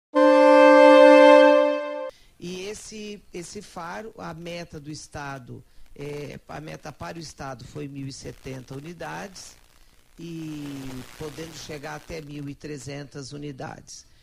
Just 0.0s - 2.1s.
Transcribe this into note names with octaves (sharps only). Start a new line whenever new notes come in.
D4 C5